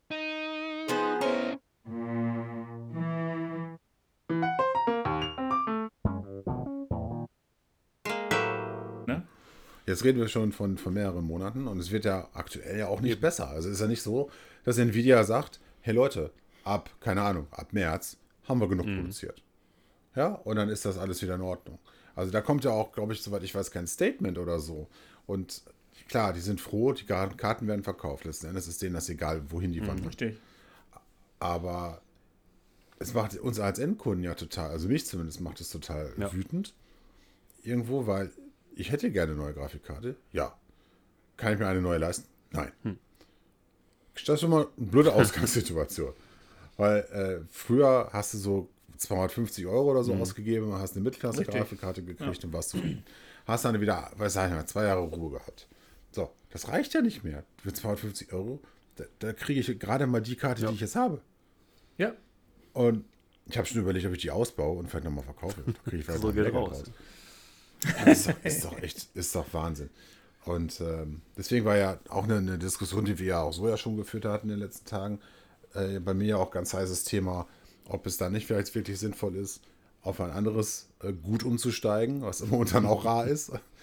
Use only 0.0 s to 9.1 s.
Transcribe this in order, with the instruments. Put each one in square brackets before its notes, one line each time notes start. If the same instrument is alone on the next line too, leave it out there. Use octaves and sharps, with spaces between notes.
[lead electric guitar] D#4
[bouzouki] F3 B3 C5 [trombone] G#4
[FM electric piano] B3 C5 C#5 [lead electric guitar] C#4 E4 [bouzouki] A#4
[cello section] A#2
E3
[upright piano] E3
F#5
C5
A#5
A#3
D#2
F7
C4
D6
A3
[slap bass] F#2 G#3 C4 C#4
G2
G#1 B2 D3 F3
C#4
E2 A2
A#2 D#3
[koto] G#3 A#3
A2 F#3 A#3 G4 B4 E5